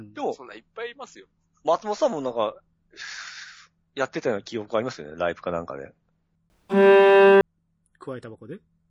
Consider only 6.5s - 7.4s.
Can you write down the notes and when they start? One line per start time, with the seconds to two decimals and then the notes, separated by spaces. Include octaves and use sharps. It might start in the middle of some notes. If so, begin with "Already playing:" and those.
6.73 G3